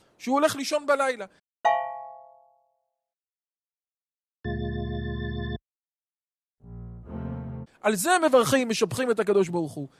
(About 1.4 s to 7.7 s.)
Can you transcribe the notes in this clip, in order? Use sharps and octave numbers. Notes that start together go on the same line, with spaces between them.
C5 E5 F5 G#5 A5 C#6
D2 A#2 G#3 F4 A6
A#1
D#2 C3 F3 A3 A#3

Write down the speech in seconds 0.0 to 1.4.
שהוא הולך לישון בלילה.